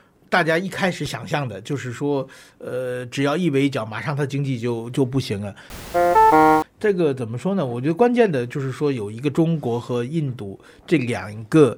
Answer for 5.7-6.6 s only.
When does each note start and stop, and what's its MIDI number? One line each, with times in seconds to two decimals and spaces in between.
5.94 6.13 53
6.15 6.30 69
6.32 6.59 51